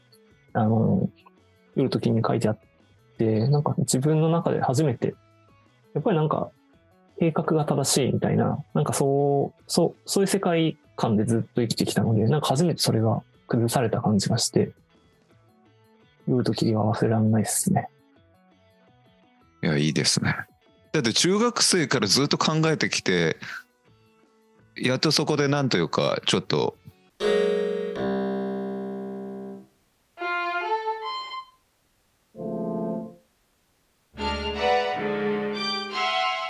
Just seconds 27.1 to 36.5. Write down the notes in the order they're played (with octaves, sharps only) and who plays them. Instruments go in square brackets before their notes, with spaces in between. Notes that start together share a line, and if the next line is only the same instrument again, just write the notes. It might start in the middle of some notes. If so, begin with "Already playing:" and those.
[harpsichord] F#3 G#3 A#3
C2
[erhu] F4
A4
C6
[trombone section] G#1 C#3 F3 A3 C5
[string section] D2 G#3 D4 F6
B4 D5 E5 F#5 A#5
G#2 D3 F3
G4 D6 G6
E5 F#5 G#5 C6 F6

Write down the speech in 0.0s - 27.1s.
あの、夜ときに書いてあって、なんか自分の中で初めて、やっぱりなんか、計画が正しいみたいな、なんかそう、そう、そういう世界観でずっと生きてきたので、なんか初めてそれが崩された感じがして、夜ときは忘れられないですね。いやいいですね。だって中学生からずっと考えてきてやっとそこでなんというかちょっと